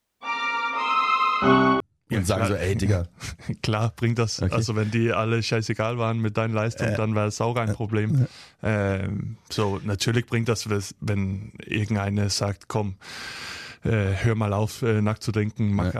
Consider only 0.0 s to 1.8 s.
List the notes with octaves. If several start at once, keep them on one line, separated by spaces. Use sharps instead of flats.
A#5 D6 F6
C6 D#6 E6
C2 C3 C#6 F#6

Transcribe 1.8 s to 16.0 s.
Und ja, sagen klar. so, ey Digga. klar, bringt das. Okay. Also wenn die alle scheißegal waren mit deinen Leistungen, äh, dann wäre es auch ein Problem. Äh, so, natürlich bringt das, wenn irgendeine sagt, komm, äh, hör mal auf, äh, nachzudenken, mach ja.